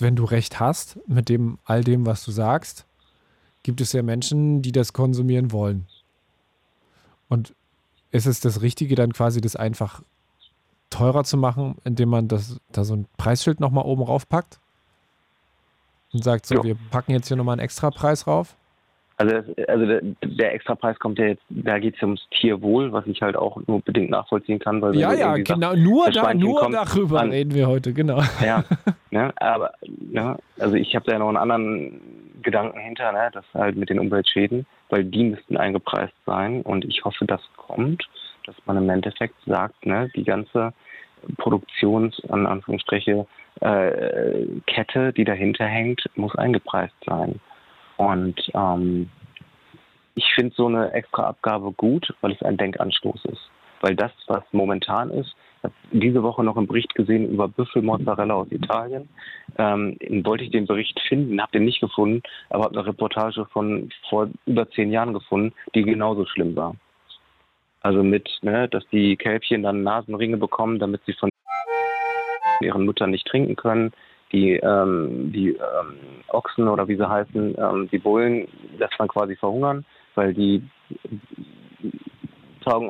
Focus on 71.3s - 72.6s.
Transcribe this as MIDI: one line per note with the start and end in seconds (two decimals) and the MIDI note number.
71.48 71.59 77
71.48 71.59 79
71.48 71.59 88
71.65 72.35 70
71.65 72.35 79
72.40 72.54 72
72.40 72.54 81